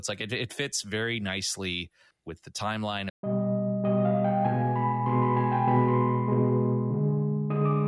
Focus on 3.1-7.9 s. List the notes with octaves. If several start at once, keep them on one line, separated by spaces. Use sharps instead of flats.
B2 G3 D#5
B2 G3 D#5
F5
G5
B2 G#3 G#5
B5
B2 G#3 C6
B5
G#5
G5
B2 G#3 B5
C6
B2 G#3
D3 G#3
D3 G#3 D#6
D6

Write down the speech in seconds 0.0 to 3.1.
it's like it, it fits very nicely with the timeline